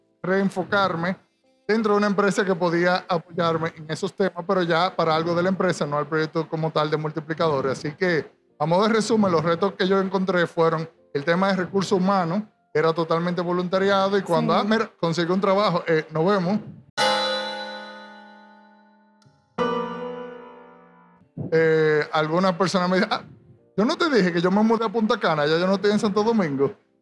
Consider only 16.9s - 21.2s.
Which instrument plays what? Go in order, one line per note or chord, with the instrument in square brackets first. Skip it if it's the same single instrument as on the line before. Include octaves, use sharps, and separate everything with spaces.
[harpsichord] G#3 D4 E4 G#4 B4 C5
[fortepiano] A#1 B3 A#4 B4 D6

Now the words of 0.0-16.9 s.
reenfocarme dentro de una empresa que podía apoyarme en esos temas, pero ya para algo de la empresa, no al proyecto como tal de multiplicadores. Así que, a modo de resumen, los retos que yo encontré fueron el tema de recursos humanos, era totalmente voluntariado y cuando, Sí. ah, mira, conseguí un trabajo, eh, nos vemos,